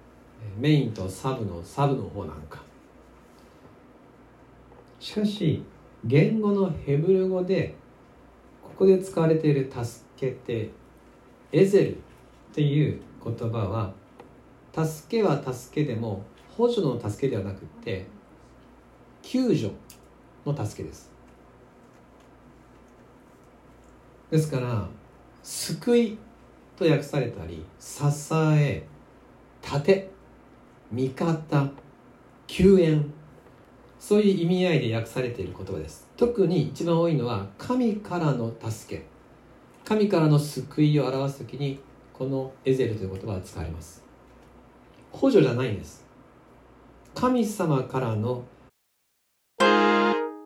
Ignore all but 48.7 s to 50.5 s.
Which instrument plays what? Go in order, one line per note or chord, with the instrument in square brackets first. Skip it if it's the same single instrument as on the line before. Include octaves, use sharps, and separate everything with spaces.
[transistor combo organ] G#3 F4 [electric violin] D#4 G#4 [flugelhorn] A#4 [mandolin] C5